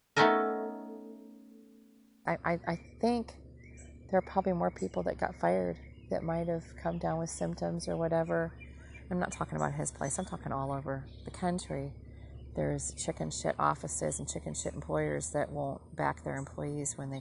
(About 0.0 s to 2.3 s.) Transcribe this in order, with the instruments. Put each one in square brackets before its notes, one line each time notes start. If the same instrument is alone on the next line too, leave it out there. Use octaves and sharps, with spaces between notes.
[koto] A3 B3 C#4 D#4 A4 A#4